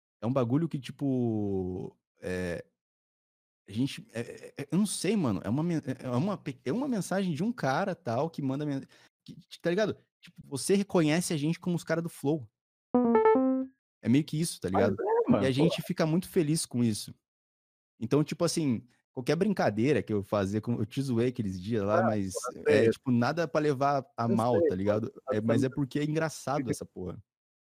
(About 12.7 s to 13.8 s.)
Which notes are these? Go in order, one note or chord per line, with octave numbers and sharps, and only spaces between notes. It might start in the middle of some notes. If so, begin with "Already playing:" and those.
B3
A#3
A4
A4
C4